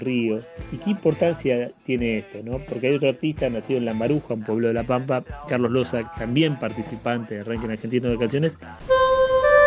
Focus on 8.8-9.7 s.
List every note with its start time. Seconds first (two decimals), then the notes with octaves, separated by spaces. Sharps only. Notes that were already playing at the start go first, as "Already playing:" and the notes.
8.90 C5
9.25 C5
9.43 D5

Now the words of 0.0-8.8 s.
ríos. ¿Y qué importancia tiene esto? no? Porque hay otro artista nacido en La Maruja, un pueblo de La Pampa, Carlos Loza, también participante del ranking argentino de canciones,